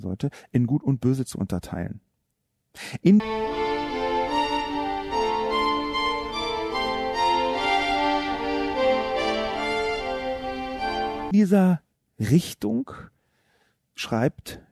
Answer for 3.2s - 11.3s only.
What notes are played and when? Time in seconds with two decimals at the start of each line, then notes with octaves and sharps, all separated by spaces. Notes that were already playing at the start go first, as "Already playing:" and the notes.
Already playing: A3 A4
3.48 D4 F4 A4
3.89 C4 F4 A4
4.29 D4 A4 A#5
4.70 D4 G4
5.10 A3 C4 F4 A4 A#5
5.51 D4 A4 C6
5.92 A#3 D4 A4 C6
6.32 A#3 E4 A4 D6
6.73 A3 C4 G4 C6
7.13 C4 F4 A4 A#5
7.54 D4 G4 F5
7.94 D4 G4
8.35 A#3 D4 G4
8.76 A3 C4 G4 C5
9.16 A3 E4 G4 D5
9.57 D4 A4 F5
9.97 C4 G4
10.38 C4 G4
10.78 A3 D4 F4 G5